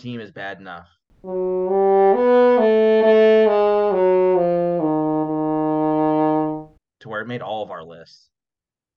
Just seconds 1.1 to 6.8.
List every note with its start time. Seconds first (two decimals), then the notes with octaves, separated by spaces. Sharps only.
1.25 F#3
1.69 G3
2.14 B3
2.58 A3
3.03 A3
3.47 G#3
3.92 F#3
4.36 F3
4.80 D#3
5.25 D#3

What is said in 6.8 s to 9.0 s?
to where it made all of our lists.